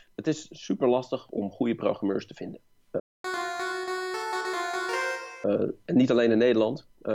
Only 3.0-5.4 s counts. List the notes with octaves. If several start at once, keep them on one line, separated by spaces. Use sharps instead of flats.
F#4
F4
F#4
F#4
A4
F#4
F#4
F4
F#4
A#4
C5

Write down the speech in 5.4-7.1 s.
en niet alleen in Nederland,